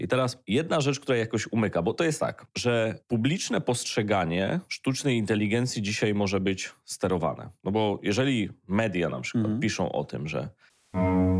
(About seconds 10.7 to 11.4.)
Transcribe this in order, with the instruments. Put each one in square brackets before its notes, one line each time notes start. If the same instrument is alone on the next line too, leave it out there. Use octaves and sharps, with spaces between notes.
[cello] F#2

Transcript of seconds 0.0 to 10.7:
I teraz jedna rzecz, która jakoś umyka, bo to jest tak, że publiczne postrzeganie sztucznej inteligencji dzisiaj może być sterowane. No bo jeżeli media na przykład mhm. piszą o tym, że